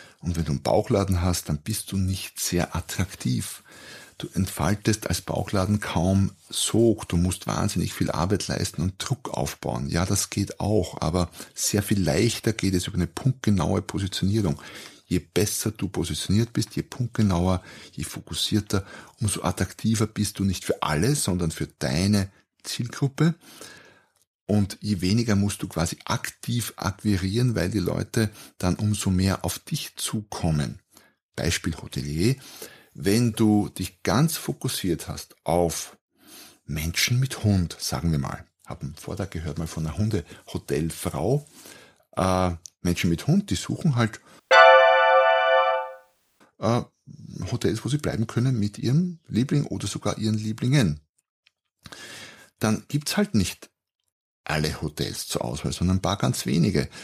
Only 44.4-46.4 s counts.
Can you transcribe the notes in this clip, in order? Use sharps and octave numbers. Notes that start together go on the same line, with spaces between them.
C5 E5 F#5 A5 D6 F#6